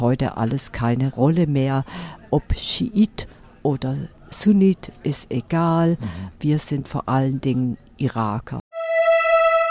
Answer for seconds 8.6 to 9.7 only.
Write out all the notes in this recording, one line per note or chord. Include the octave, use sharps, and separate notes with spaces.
E5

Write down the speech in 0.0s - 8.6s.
heute alles keine Rolle mehr. Ob Schiit oder Sunnit ist egal. Mhm. Wir sind vor allen Dingen Iraker.